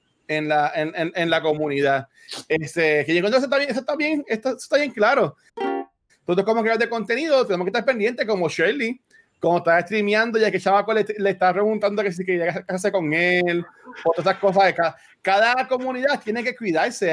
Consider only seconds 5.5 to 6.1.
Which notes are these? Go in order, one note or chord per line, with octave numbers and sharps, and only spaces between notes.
C#4 F4 G4 A#4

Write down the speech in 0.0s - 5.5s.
en la, en, en, la comunidad. Este, que yo encuentro eso está bien, eso está bien, esto, está bien claro.